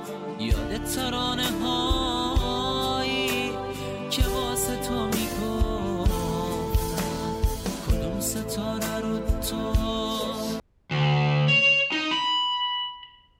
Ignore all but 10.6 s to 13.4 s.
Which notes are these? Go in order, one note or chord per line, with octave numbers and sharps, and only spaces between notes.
D2
C#5
D#4
B5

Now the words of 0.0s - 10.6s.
یاد ترانه هایی که واسه تو می‌گفتم. کدوم ستاره رو تو